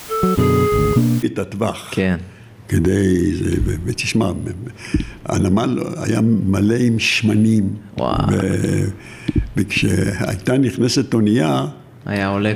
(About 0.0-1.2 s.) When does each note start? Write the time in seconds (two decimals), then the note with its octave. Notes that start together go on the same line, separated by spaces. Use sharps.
0.09 A4
0.23 F#3
0.37 F#2 B2 D3 G#4
0.72 G#1 D2
0.96 B2 A#3 D4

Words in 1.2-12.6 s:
את הטווח. כן. כדי, ותשמע, הנמל היה מלא עם שמנים. וואו. וכשהייתה נכנסת אונייה, היה עולה